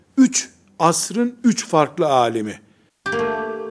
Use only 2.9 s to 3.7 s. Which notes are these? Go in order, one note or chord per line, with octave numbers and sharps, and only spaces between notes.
G4
A#3
A3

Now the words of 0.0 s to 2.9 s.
üç asrın üç farklı alimi,